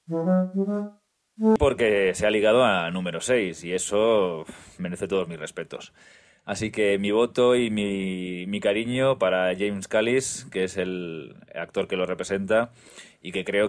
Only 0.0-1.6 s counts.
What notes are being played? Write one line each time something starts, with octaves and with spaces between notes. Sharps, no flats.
E3
F#3
G3
G#3
A3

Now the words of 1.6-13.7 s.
porque se ha ligado a número 6 y eso merece todos mis respetos. Así que mi voto y mi, cariño para James Callis, que es el actor que lo representa y que creo